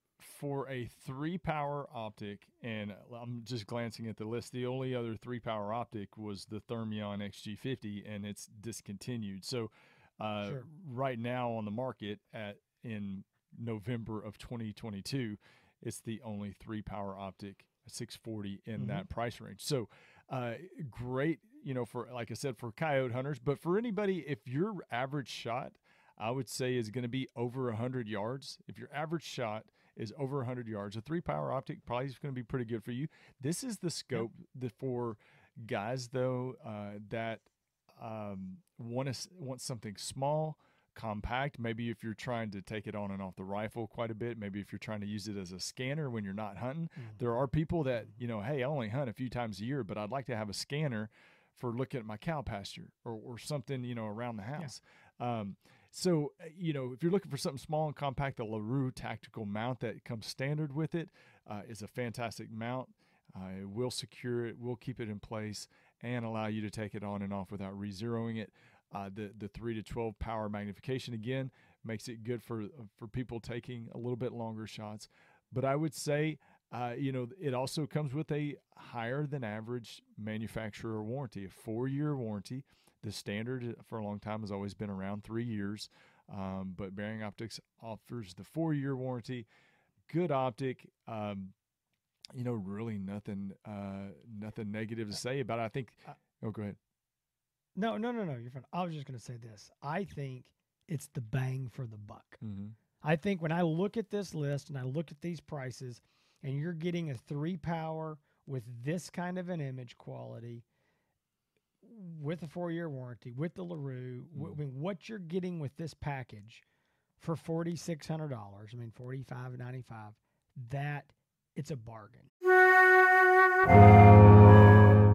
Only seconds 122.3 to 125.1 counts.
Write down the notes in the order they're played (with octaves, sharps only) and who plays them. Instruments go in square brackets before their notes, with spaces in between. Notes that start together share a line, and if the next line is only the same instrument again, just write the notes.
[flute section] F#4
[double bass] F2 G#2 [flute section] F5 F#5
[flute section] C#5 B5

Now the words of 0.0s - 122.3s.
for a three power optic, and I'm just glancing at the list, the only other three power optic was the Thermion XG50, and it's discontinued. So, uh, Sure. right now on the market at in November of 2022, it's the only three power optic 640 in that price range. So, uh, great, you know, for like I said, for coyote hunters, but for anybody, if your average shot, I would say is going to be over 100 yards. If your average shot is over 100 yards, a three power optic probably is going to be pretty good for you. This is the scope that for guys though uh, that um, want to want something small, compact. Maybe if you're trying to take it on and off the rifle quite a bit. Maybe if you're trying to use it as a scanner when you're not hunting. There are people that you know, hey, I only hunt a few times a year, but I'd like to have a scanner for looking at my cow pasture or, or something you know around the house. Um, so uh, you know, if you're looking for something small and compact, the Larue tactical mount that comes standard with it uh, is a fantastic mount. Uh, it will secure it, will keep it in place, and allow you to take it on and off without re-zeroing it. Uh, the the three to twelve power magnification again makes it good for for people taking a little bit longer shots. But I would say, uh, you know, it also comes with a higher than average manufacturer warranty, a four year warranty. The standard for a long time has always been around three years, um, but Bering Optics offers the four year warranty good optic. Um, you know, really nothing, uh, nothing negative to say about it. I think. Uh, oh, go ahead. No, no, no, no. You're fine. I was just going to say this. I think it's the bang for the buck. Mm-hmm. I think when I look at this list and I look at these prices, and you're getting a three power with this kind of an image quality, with a four year warranty, with the Larue, mm. I mean, what you're getting with this package for forty six hundred dollars. I mean, forty five ninety five. That it's a bargain.